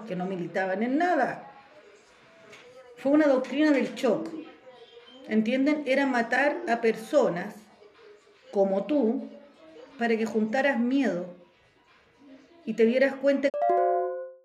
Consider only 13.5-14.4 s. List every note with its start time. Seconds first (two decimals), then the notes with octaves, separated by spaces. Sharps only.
13.54 D5
13.62 F5
13.70 F#4
13.77 C5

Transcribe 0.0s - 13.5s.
que no militaban en nada. Fue una doctrina del shock. ¿Entienden? Era matar a personas como tú para que juntaras miedo, y te dieras cuenta